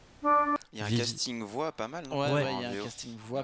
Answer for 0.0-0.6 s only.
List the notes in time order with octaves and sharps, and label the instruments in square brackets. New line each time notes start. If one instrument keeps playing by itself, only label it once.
[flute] D4